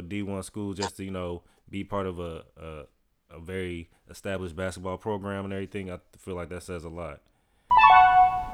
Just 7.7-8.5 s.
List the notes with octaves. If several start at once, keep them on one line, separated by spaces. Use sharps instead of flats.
B5
A5
C#6
F#5